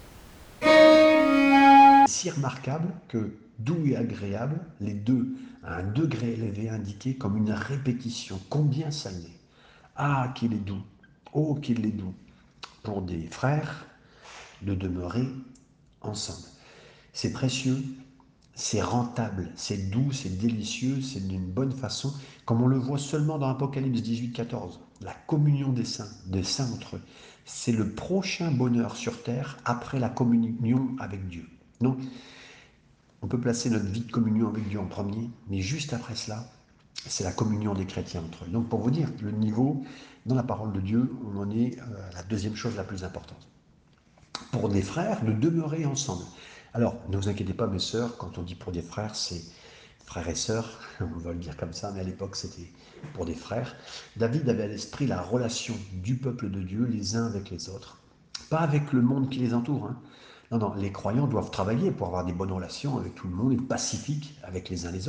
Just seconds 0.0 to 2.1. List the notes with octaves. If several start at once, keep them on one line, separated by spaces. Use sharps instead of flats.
D#4 C#5
C#4
G#5